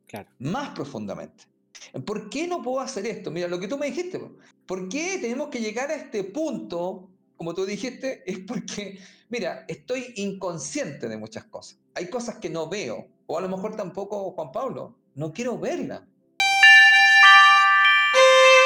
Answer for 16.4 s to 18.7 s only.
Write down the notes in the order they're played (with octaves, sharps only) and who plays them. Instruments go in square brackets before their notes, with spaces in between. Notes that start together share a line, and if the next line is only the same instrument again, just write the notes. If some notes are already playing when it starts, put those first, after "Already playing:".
Already playing: [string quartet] G5
[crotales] A6 D7 F7
[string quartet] G5
[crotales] D6 G6 B6 D7 G7
A6 D7 G7
[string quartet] C5
[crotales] A6 E7 G7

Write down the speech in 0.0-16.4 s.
más profundamente. ¿Por qué no puedo hacer esto? Mira, lo que tú me dijiste, ¿por qué tenemos que llegar a este punto? Como tú dijiste, es porque, mira, estoy inconsciente de muchas cosas. Hay cosas que no veo, o a lo mejor tampoco Juan Pablo, no quiero verla.